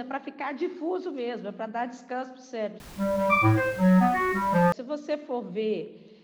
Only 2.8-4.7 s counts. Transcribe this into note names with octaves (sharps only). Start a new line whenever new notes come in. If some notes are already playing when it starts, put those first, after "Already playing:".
G3
G3
D6
A2
C5
F#3
B3
F#4
G3
F3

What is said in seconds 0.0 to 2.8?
para ficar difuso mesmo, é para dar descanso para o cérebro.